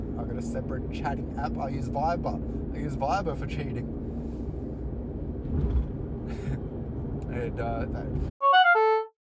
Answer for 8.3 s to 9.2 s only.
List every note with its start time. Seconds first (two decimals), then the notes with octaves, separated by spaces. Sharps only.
8.42 C#5
8.53 F#5
8.64 F5
8.75 A4